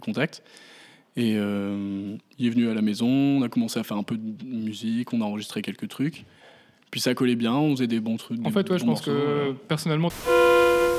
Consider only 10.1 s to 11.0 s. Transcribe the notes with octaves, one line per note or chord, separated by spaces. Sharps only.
F4 B4